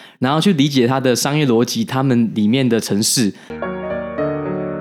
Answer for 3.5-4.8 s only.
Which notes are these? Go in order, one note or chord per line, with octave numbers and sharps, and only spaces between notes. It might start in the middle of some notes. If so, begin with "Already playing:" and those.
Already playing: D#2 A#4
F#3 C#5
D#5
D#2 D5
D3 D#5
F#3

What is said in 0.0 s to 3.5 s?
然后去理解它的商业逻辑，他们里面的城市，